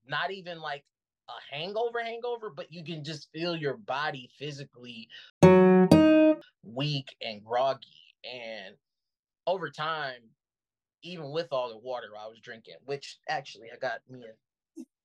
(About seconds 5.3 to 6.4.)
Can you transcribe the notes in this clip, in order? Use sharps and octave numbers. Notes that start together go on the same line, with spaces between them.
F#3
D#4